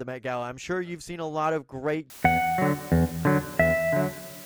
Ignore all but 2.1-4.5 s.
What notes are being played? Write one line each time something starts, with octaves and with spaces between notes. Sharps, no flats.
E2 F#5
D3 F#3
E2
D3 F#3
E2 E5
D3 F#3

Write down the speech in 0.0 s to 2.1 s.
the Met Gala? I'm sure you've seen a lot of great